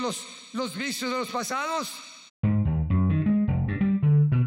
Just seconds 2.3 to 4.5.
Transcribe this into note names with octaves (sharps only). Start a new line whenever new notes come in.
G#2
D#2
F#2
D#3
G#3
F1
G2
G3
D3
B2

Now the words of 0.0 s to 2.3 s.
los, los vicios de los pasados?